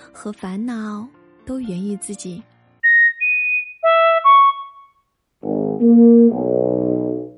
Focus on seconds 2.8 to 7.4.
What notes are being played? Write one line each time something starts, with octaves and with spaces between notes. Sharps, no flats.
A#6
D#7
E5
C#6
G#1
A#3
B1